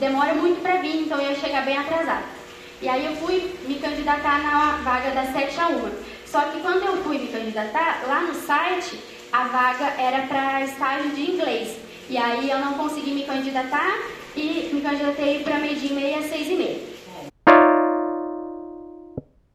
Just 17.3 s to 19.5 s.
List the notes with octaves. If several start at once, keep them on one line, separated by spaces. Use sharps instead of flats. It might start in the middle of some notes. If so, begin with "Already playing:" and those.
D#4 F4 C#5 D5 E5